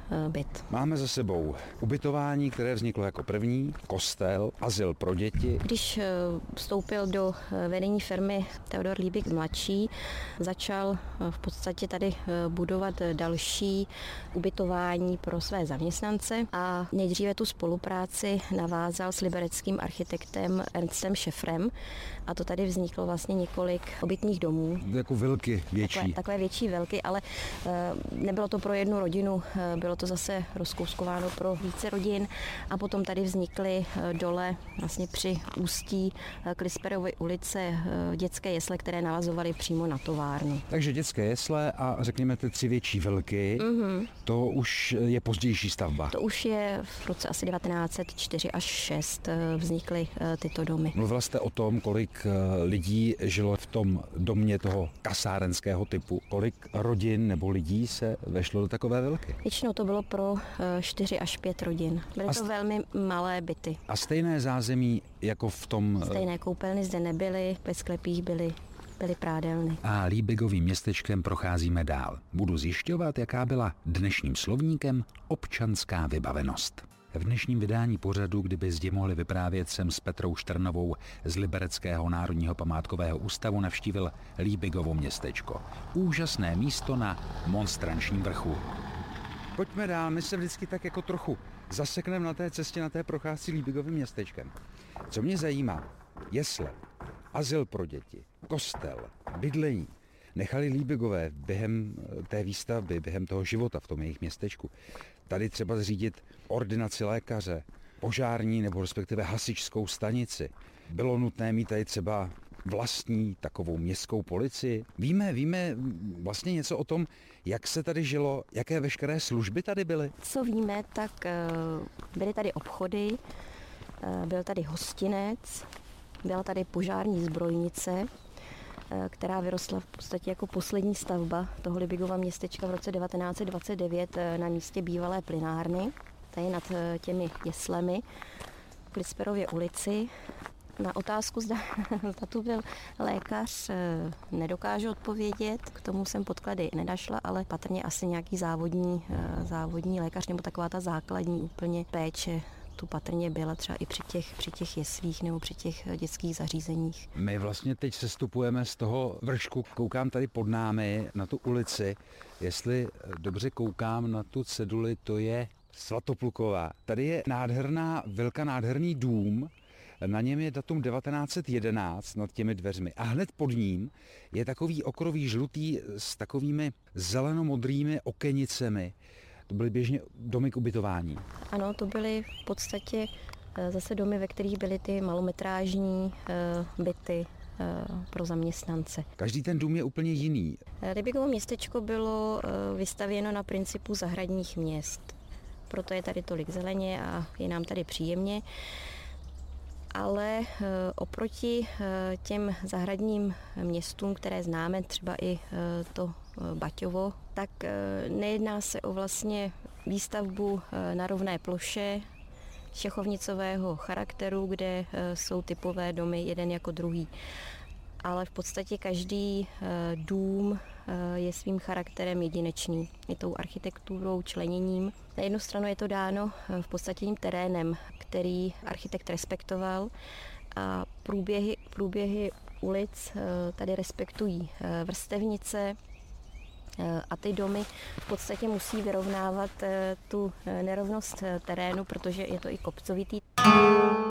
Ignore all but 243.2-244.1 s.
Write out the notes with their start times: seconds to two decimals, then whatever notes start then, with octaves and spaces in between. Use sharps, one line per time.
243.38 B3
243.44 G#3 A3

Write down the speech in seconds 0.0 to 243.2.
byt. Máme za sebou ubytování, které vzniklo jako první, kostel, azyl pro děti. Když eh, vstoupil do eh, vedení firmy Teodor Líbik mladší, začal v podstatě tady budovat další ubytování pro své zaměstnance a nejdříve tu spolupráci navázal s libereckým architektem Ernstem Šefrem a to tady vzniklo vlastně několik obytných domů. Jako vilky větší. Takové, takové větší velky, ale nebylo to pro jednu rodinu, bylo to zase rozkouskováno pro více rodin a potom tady vznikly eh, dole vlastně při ústí eh, Klisperovy ulice eh, dětské jesle, které navazovaly přímo na továrnu. Takže dětské jesle a řekněme ty tři větší velky, mm-hmm. to už je pozdější stavba. To už je v roce asi 1904 až 6 vznikly tyto domy. Mluvila jste o tom, kolik lidí žilo v tom domě toho kasárenského typu. Kolik rodin nebo lidí se vešlo do takové velky? Většinou to bylo pro 4 eh, až 5 rodin. Byly to velmi malé byty. A stejné zázemí jako v tom... Eh, stejné koupelny zde nebyly, ve sklepích byly byly prádelny. A Líbigovým městečkem procházíme dál. Budu zjišťovat, jaká byla dnešním slovníkem občanská vybavenost. V dnešním vydání pořadu, kdyby zde mohli vyprávět, jsem s Petrou Štrnovou z Libereckého národního památkového ústavu navštívil Líbigovo městečko. Úžasné místo na monstrančním vrchu. Pojďme dál, my se vždycky tak jako trochu zasekneme na té cestě, na té procházce Líbigovým městečkem. Co mě zajímá, jesle, azyl pro děti, kostel, bydlení, nechali Líbigové během eh, té výstavby, během toho života v tom jejich městečku. Tady třeba zřídit ordinaci lékaře, požární nebo respektive hasičskou stanici. Bylo nutné mít tady třeba vlastní takovou městskou policii. Víme, víme vlastně něco o tom, jak se tady žilo, jaké veškeré služby tady byly? Co víme, tak eh, byly tady obchody, eh, byl tady hostinec, byla tady požární zbrojnice, eh, která vyrostla v podstatě jako poslední stavba toho Libigova městečka v roce 1929 na místě bývalé plynárny, tady nad těmi jeslemi v Klisperově ulici na otázku, zda, zda tu byl lékař, eh, nedokážu odpovědět. K tomu jsem podklady nedašla, ale patrně asi nějaký závodní, eh, závodní lékař nebo taková ta základní úplně péče tu patrně byla třeba i při těch, při těch jeslích nebo při těch eh, dětských zařízeních. My vlastně teď sestupujeme z toho vršku, koukám tady pod námi na tu ulici, jestli dobře koukám na tu ceduli, to je Svatopluková. Tady je nádherná, velká nádherný dům, na něm je datum 1911 nad těmi dveřmi a hned pod ním je takový okrový žlutý s takovými zelenomodrými okenicemi To byly běžně domy k ubytování? Ano, to byly v podstatě eh, zase domy, ve kterých byly ty malometrážní eh, byty, pro zaměstnance. Každý ten dům je úplně jiný. Rybikovo městečko bylo vystavěno na principu zahradních měst. Proto je tady tolik zeleně a je nám tady příjemně ale eh, oproti eh, těm zahradním městům, které známe, třeba i eh, to Baťovo, tak nejedná se o vlastně výstavbu na rovné ploše, šechovnicového charakteru, kde jsou typové domy jeden jako druhý ale v podstatě každý eh, dům eh, je svým charakterem jedinečný. Je tou architekturou, členěním. Na jednu stranu je to dáno eh, v podstatě tím terénem, který architekt respektoval a průběhy, průběhy ulic tady respektují vrstevnice, a ty domy v podstatě musí vyrovnávat eh, tu eh, nerovnost eh, terénu, protože je to i kopcovitý